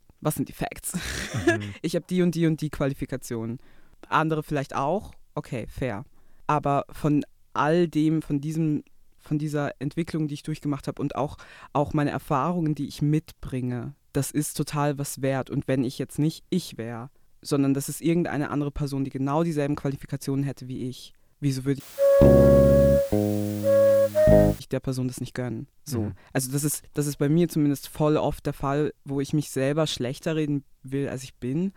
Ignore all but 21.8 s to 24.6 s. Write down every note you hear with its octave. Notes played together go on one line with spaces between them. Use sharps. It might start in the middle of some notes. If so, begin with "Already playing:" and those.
C#5
C#2 B2
G#2
C#5
D#5
G#1 G#2